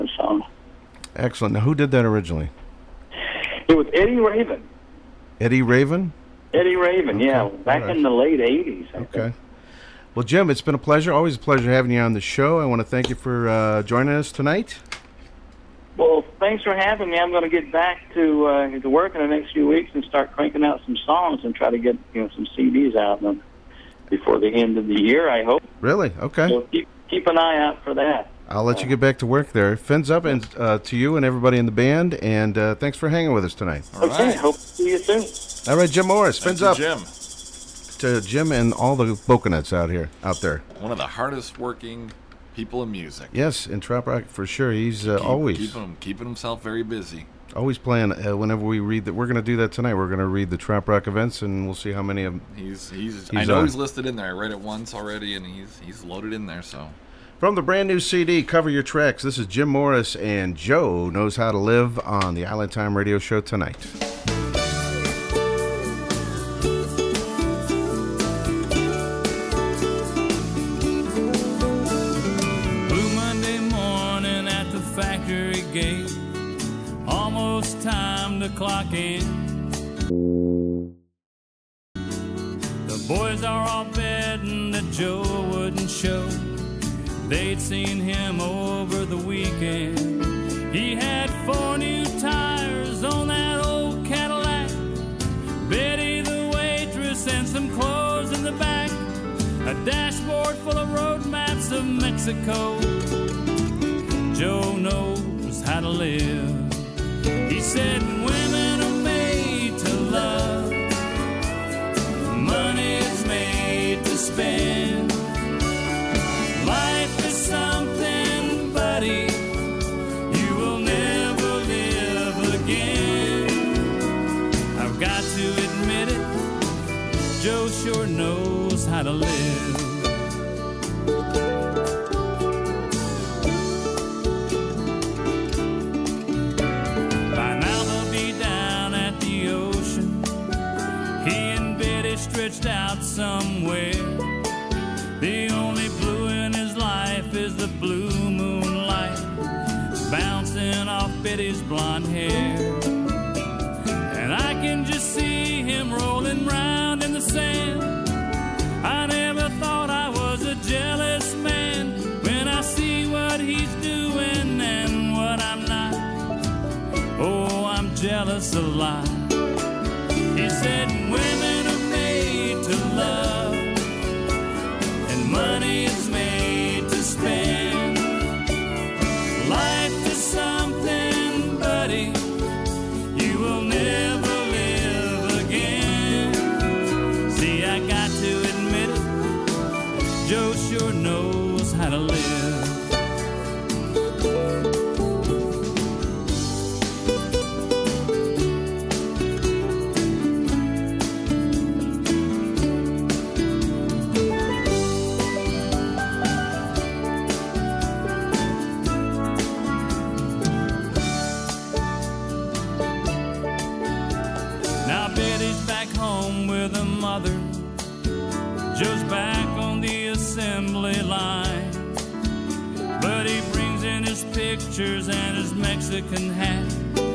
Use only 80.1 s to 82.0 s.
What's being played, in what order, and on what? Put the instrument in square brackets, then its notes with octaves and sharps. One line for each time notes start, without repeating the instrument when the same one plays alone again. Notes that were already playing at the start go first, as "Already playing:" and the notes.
Already playing: [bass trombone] F2